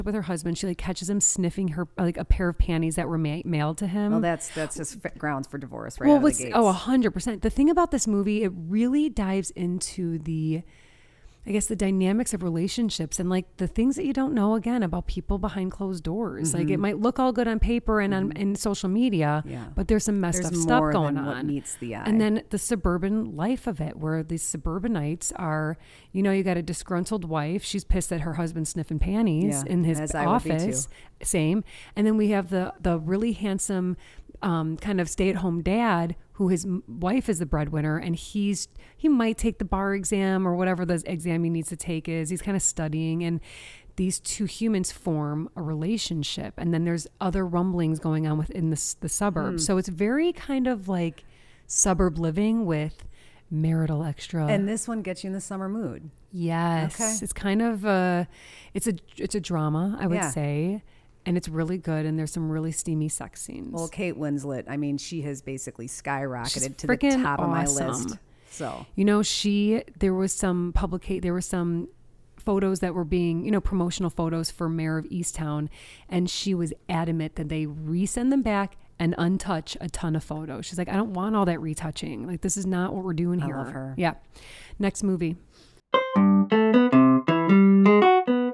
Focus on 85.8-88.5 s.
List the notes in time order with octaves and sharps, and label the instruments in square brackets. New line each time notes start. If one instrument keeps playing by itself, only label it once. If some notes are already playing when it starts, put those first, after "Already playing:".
[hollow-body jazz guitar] C5
G2
A3
B3
C3
E3
G3
G#3
F#4
B3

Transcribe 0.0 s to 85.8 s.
with her husband. She like catches him sniffing her like a pair of panties that were ma- mailed to him. Well, that's that's just grounds for divorce, right? well, out the oh, gates. oh, a hundred percent. The thing about this movie, it really dives into the, I guess, the dynamics of relationships and like the things that you don't know again about people behind closed doors. Like it might look all good on paper and on in social media, Mm-hmm. Yeah. but there's some messed There's up stuff going on. what meets the eye. And then the suburban life of it, where these suburbanites are, you know, you got a disgruntled wife. She's pissed that her husband's sniffing panties Yeah, in his as I would be too. office. Same. And then we have the the really handsome, um, kind of stay at home dad who his wife is the breadwinner, and he's he might take the bar exam or whatever the exam he needs to take is. He's kind of studying and. These two humans form a relationship, and then there's other rumblings going on within the, the suburbs. Hmm. So it's very kind of like suburb living with marital extra. and this one gets you in the summer mood. yes, Okay. it's kind of a it's a it's a drama, I would Yeah. say, and it's really good. And there's some really steamy sex scenes. Well, Kate Winslet, I mean, she has basically skyrocketed She's to the top of my list. So You know, she there was some publicate there were some photos that were being, you know, promotional photos for Mare of Easttown and she was adamant that they resend them back and untouch a ton of photos. She's like, I don't want all that retouching. Like this is not what we're doing I here. love her. Yeah. Next movie.